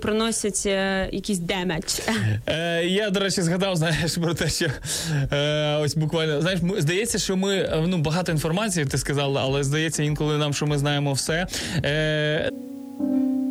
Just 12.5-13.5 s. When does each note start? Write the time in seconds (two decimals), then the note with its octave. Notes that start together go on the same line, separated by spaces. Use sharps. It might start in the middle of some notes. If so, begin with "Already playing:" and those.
Already playing: B3 C#4
12.99 C4 D4